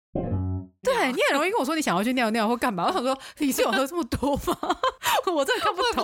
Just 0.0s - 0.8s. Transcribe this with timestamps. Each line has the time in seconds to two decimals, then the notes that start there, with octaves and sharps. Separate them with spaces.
0.15 F3
0.23 A#2
0.30 F#2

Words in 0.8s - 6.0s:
对，你很容易跟我说你想要去尿尿或干嘛。我想说，你是有喝这么多吗？我真的看不懂。